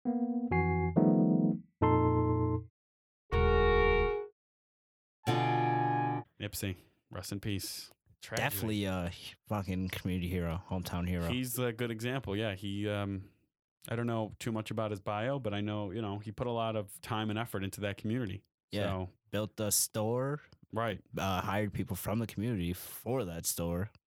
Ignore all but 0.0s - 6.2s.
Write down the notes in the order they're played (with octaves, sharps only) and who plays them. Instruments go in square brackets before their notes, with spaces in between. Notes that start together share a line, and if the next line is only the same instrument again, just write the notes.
[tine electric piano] A#3 B3
F2 E3 F#4 G#5 C7
D#3 F3 G3 A3 B3 D#4
F2 A#2 D#4 A4 A5 C6
[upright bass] D#1 C#2 [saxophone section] F#4 A#4 [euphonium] G#4
[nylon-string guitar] B2 D3 F4 [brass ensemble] G#5